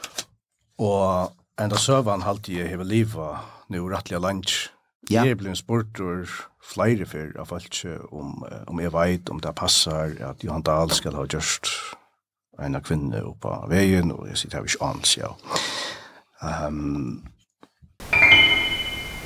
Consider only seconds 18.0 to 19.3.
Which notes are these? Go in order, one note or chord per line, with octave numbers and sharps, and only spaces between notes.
D7
C7
F#7